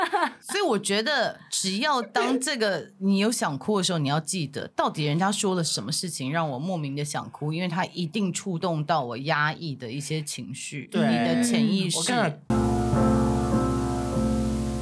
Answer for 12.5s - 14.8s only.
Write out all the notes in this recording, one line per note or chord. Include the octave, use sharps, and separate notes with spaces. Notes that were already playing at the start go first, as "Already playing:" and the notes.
Already playing: C2 A#2 A3 C4
C2 A#2 A3 C4
C2 A#2 A3 C4
C2 A#2 A3 C4